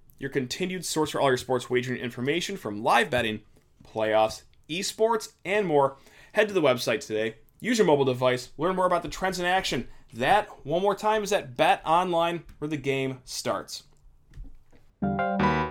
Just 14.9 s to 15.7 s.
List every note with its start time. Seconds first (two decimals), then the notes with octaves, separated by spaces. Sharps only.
15.02 E2 D3 G3 F5
15.19 C5 F5 G5
15.39 D#2 F#4 B4 B5